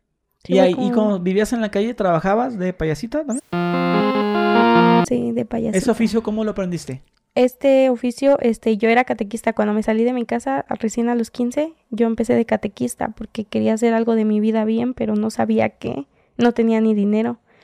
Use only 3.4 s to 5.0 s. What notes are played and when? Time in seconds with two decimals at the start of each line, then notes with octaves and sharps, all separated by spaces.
3.53 F3
3.74 C4
3.94 G#3
4.15 G#3
4.35 F4
4.55 A#3
4.75 F3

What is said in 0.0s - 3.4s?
y, ahí, y como- como vivías en la calle, trabajabas de payasita también.